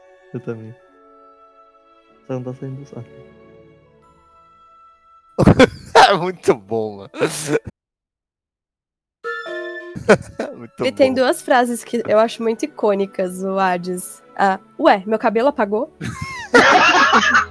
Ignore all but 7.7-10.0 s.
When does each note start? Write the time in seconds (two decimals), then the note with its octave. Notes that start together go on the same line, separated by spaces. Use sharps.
9.24 A#4 F6 A6
9.46 F4 D#5 E5
9.79 F4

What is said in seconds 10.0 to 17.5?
muito Ele bom. tem duas frases que eu acho muito icônicas, o Hades. Ah, ué, meu cabelo apagou?